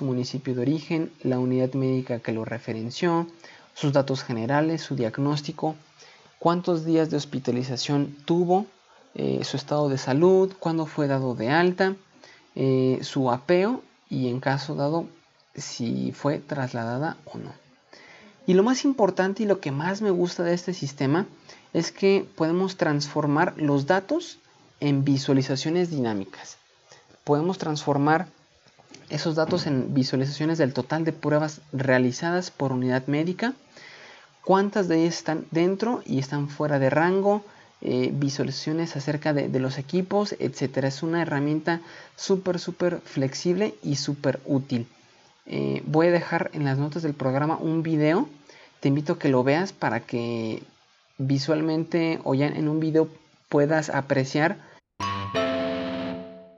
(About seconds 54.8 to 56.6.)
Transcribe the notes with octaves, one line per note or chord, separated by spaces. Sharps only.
G2 B5 C#6
F#2 C4 A4 E5 E6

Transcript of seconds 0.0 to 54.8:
su municipio de origen, la unidad médica que lo referenció, sus datos generales, su diagnóstico, cuántos días de hospitalización tuvo, eh, su estado de salud, cuándo fue dado de alta, eh, su apeo y en caso dado si fue trasladada o no. Y lo más importante y lo que más me gusta de este sistema es que podemos transformar los datos en visualizaciones dinámicas. Podemos transformar esos datos en visualizaciones del total de pruebas realizadas por unidad médica, cuántas de ellas están dentro y están fuera de rango, eh, visualizaciones acerca de, los equipos, etc. Es una herramienta súper, súper flexible y súper útil. Eh, voy a dejar en las notas del programa un video te invito a que lo veas para que visualmente o ya en un video puedas apreciar